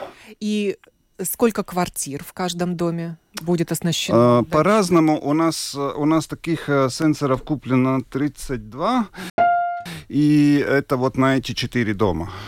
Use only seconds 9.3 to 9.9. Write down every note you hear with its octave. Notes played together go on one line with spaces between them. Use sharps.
F5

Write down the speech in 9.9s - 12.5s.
и это вот на эти четыре дома.